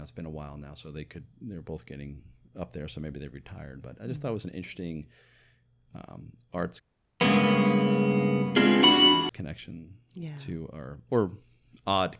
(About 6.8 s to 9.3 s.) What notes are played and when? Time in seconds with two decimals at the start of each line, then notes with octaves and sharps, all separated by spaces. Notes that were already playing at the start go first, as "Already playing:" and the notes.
7.21 G2 C#3 G#3 A#3 B3
8.56 G#3 B3 C4 D4 F4 G#4
8.82 E2 D4 F#4 F#5 B5